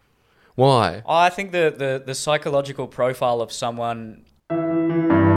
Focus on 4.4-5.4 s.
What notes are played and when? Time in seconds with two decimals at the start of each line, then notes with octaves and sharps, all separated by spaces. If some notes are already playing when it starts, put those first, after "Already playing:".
4.50 E3 E5
4.70 E3
4.89 E3
5.10 G2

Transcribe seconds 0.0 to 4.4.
Why? I think the, the, the psychological profile of someone